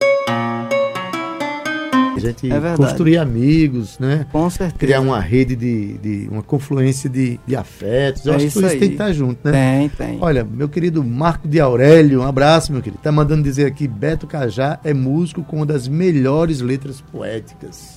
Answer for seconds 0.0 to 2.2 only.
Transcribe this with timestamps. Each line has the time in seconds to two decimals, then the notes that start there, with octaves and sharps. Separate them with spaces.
0.01 C#5
0.27 A#2
0.71 C#5
0.95 F#3
1.13 E4
1.40 D4
1.65 D#4
1.92 C4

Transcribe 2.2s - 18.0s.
A gente é construir amigos, né? Com certeza. Criar uma rede de, de uma confluência de, de afetos. Eu é acho que tudo isso tem que estar junto, né? Tem, tem. Olha, meu querido Marco de Aurélio, um abraço, meu querido. Tá mandando dizer aqui, Beto Cajá é músico com uma das melhores letras poéticas.